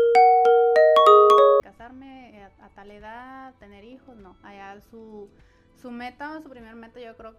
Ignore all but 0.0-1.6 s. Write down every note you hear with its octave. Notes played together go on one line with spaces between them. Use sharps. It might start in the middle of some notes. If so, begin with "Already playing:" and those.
Already playing: A#4
F#5
A#4
D#5
C#6
G#4 D#6
C#6
C#5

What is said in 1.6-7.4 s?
casarme a, a tal edad, tener hijos, no. Allá su, su meta su primer meta yo creo